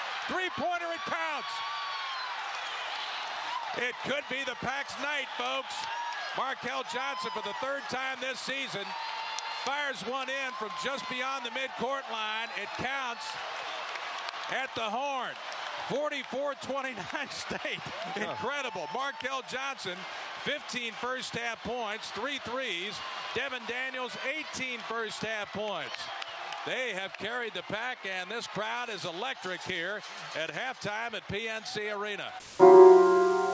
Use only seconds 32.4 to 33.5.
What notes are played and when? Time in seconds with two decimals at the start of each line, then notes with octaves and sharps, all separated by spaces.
32.59 F#3 E4 F4 G4